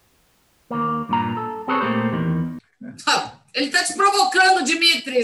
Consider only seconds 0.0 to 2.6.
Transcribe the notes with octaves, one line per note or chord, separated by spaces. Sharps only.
D#2 A#3
G2 A#2 A#5
A4
C4 G#4 A4 B4 C#5
A#2 A3 A#3 G4 C5
E2 D#3